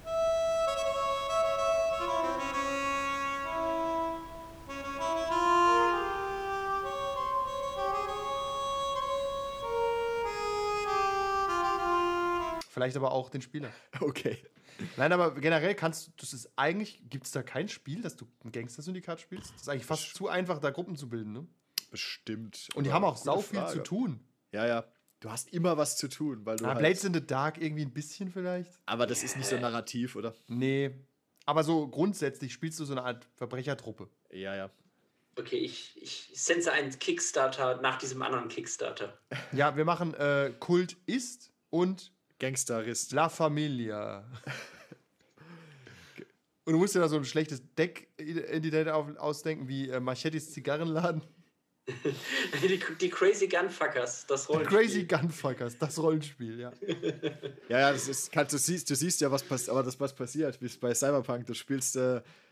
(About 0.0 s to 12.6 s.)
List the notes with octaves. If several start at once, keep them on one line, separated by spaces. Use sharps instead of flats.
E5
C#5
E5
C#5
E5
C#5
E5
C#5
F4
E4
C4
C#4
C#4
E4
C#4
C#4
E4
E4
F4
A#4
G#4
G4
C#5
C5
C#5
C#5
G4
G#4
C#5
C5
C#5
A#4
G#4
G4
F4
G4
F4
E4